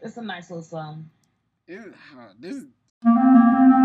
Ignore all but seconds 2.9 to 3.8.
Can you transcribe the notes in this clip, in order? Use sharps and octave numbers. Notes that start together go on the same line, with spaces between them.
A#3
C4
A#3
C4
C4